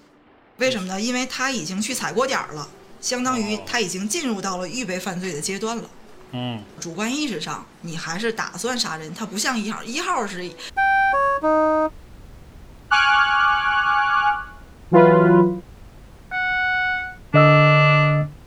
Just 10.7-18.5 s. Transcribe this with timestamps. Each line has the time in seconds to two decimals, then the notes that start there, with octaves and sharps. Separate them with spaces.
10.77 G5
11.13 C#5
11.43 D#4
12.90 G#5 C#6 D6 F6 F#6
14.91 E3 F#3 F4 B4
16.33 F#5
17.34 D3 D4 D#5 E6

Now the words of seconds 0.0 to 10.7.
为什么呢？因为他已经去踩过点儿了，相当于哦他已经进入到了预备犯罪的阶段了。嗯主观意识上，你还是打算杀人，他不像一号，一号是